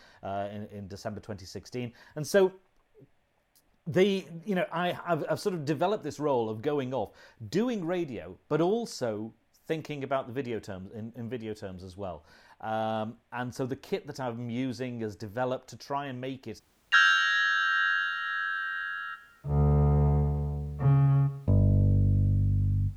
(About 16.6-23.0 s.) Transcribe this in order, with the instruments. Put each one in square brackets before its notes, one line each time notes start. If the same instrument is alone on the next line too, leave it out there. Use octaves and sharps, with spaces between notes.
[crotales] E6 F6 G6 G#6 A#6 F7
[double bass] D2
C#3
[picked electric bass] G1